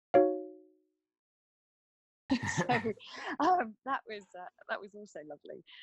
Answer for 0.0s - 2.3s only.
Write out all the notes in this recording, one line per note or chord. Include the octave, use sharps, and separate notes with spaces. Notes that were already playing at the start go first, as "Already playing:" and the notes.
D#4 F#4 C#5 F5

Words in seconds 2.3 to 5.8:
so um, that was uh, that was also lovely.